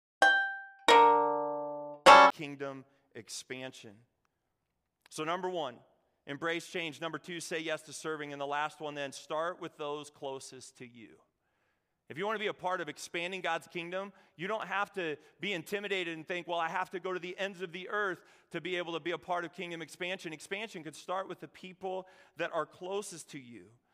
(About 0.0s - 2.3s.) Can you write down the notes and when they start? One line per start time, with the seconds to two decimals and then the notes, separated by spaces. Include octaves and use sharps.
0.22 G5
0.88 D3 A#4
2.06 F#3 G3 C#4 A4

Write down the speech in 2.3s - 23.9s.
kingdom expansion. So, number one, embrace change. Number two, say yes to serving. And the last one, then, start with those closest to you. If you want to be a part of expanding God's kingdom, you don't have to be intimidated and think, well, I have to go to the ends of the earth to be able to be a part of kingdom expansion. Expansion could start with the people that are closest to you.